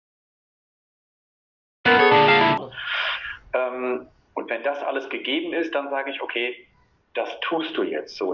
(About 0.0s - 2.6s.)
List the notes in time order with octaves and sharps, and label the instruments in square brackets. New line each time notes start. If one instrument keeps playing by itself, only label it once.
[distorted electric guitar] F#2 A#2 [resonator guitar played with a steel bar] B3 [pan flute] A#4
[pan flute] G#4 [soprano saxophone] A4 [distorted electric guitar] C#5
[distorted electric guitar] A#2 D3 [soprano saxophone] D4
[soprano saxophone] F5 [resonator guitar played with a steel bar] A5
[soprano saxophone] E4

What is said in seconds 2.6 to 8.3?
Ne? Ähm, Und wenn das alles gegeben ist, dann sage ich, okay, das tust du jetzt so.